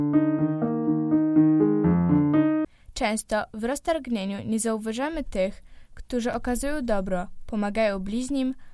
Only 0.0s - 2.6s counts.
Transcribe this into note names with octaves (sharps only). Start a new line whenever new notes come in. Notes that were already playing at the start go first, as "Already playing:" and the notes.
Already playing: D3
D#4
D#3
A#3
D#3
D#4
D#3
G#3
F2
D3
D#4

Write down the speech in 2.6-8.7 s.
Często w roztargnieniu nie zauważamy tych, którzy okazują dobro, pomagają bliźnim,